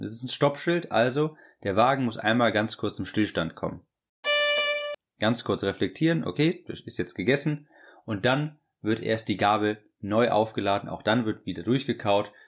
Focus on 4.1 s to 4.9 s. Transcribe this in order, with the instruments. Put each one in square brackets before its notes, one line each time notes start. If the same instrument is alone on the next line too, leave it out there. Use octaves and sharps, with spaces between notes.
[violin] D5